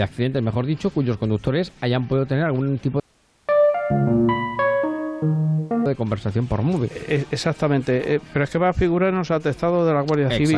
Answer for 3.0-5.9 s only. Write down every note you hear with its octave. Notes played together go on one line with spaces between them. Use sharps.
D5
F5
C#2
A#2
B5
C#5
D#4
D#3
A#3